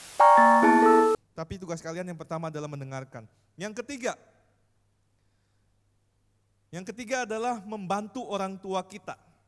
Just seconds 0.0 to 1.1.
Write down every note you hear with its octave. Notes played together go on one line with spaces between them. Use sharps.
D5 G5 G#5 A#5 C#6 F6
A#3 A6
B3 E4 G#4 A5 A6
A4 E6
A4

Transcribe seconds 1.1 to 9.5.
Tapi tugas kalian yang pertama adalah mendengarkan. Yang ketiga, yang ketiga adalah membantu orang tua kita.